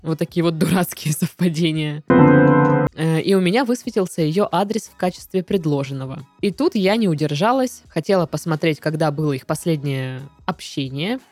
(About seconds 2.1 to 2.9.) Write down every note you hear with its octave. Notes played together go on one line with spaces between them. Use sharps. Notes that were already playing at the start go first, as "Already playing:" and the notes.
Already playing: F#1 F3 B3 C4 B4 C5
D3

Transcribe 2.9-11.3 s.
Э, И у меня высветился ее адрес в качестве предложенного. И тут я не удержалась, хотела посмотреть, когда было их последнее общение.